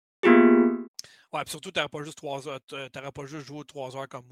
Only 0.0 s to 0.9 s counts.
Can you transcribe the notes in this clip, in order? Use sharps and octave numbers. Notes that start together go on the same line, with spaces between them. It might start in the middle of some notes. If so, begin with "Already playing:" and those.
A#3 B3 F4 G4 G#4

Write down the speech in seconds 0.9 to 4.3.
Ouais, puis surtout, t'aurais pas juste trois heures, t'aurais pas juste joué trois heures comme